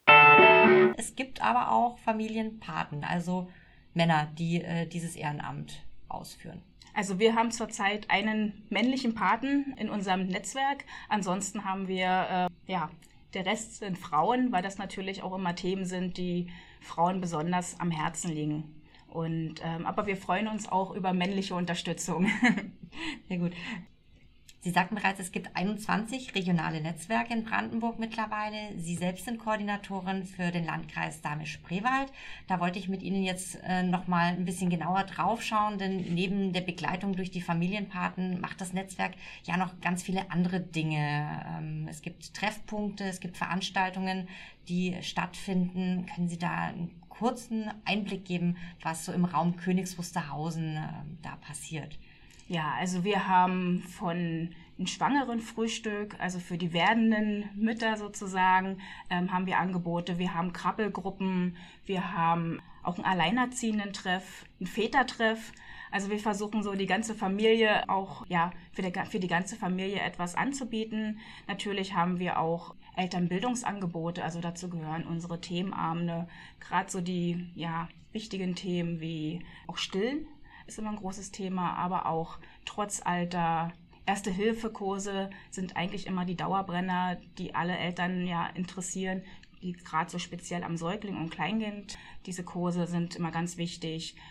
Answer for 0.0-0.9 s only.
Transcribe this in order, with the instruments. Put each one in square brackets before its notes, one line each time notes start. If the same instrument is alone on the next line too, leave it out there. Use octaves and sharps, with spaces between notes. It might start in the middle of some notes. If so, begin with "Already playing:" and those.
[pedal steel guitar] A4 [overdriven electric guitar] D5 F#5
[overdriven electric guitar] F#4 E5
A3 F#4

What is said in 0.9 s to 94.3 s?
Es gibt aber auch Familienpaten, also Männer, die äh, dieses Ehrenamt ausführen. Also wir haben zurzeit einen männlichen Paten in unserem Netzwerk. Ansonsten haben wir, äh, ja, der Rest sind Frauen, weil das natürlich auch immer Themen sind, die Frauen besonders am Herzen liegen. Und, ähm, aber wir freuen uns auch über männliche Unterstützung. Sehr gut. Sie sagten bereits, es gibt 21 regionale Netzwerke in Brandenburg mittlerweile. Sie selbst sind Koordinatorin für den Landkreis Dahme-Spreewald. Da wollte ich mit Ihnen jetzt äh, noch mal ein bisschen genauer draufschauen, denn neben der Begleitung durch die Familienpaten macht das Netzwerk ja noch ganz viele andere Dinge. Ähm, es gibt Treffpunkte, es gibt Veranstaltungen, die stattfinden. Können Sie da einen kurzen Einblick geben, was so im Raum Königs Wusterhausen äh, da passiert? Ja, also wir haben von ein schwangeren Frühstück, also für die werdenden Mütter sozusagen, ähm, haben wir Angebote. Wir haben Krabbelgruppen, wir haben auch einen Alleinerziehenden-Treff, einen Vätertreff. Also wir versuchen so die ganze Familie auch, ja, für die, für die ganze Familie etwas anzubieten. Natürlich haben wir auch Elternbildungsangebote, also dazu gehören unsere Themenabende, gerade so die, ja, wichtigen Themen wie auch Stillen ist immer ein großes Thema, aber auch Trotzalter, Erste-Hilfe-Kurse sind eigentlich immer die Dauerbrenner, die alle Eltern ja interessieren, die gerade so speziell am Säugling und Kleinkind. Diese Kurse sind immer ganz wichtig.